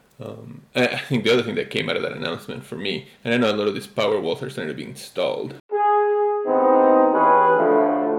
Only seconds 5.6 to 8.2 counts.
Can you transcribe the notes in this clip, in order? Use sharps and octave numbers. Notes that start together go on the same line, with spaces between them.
G#4
A1 B3 C4 D#4
E3 C#4 G4 G#4 B4
D2 A2 D3 F3 A3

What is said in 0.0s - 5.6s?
um, I I think the other thing that came out of that announcement for me, and I know a lot of these power walls are starting to be installed.